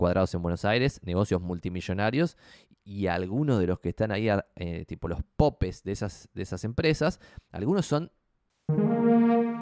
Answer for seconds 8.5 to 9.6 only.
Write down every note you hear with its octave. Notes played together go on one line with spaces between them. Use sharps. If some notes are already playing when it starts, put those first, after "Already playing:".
D#3
G#3
A#3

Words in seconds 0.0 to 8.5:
cuadrados en Buenos Aires, negocios multimillonarios, y algunos de los que están ahí, eh, tipo los popes de esas, de esas empresas, algunos son